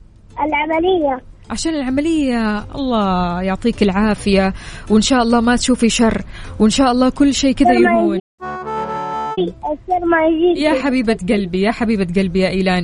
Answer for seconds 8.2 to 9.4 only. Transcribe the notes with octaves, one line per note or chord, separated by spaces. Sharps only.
D2 F#4
D2
A4
F#3
A4
D3
D2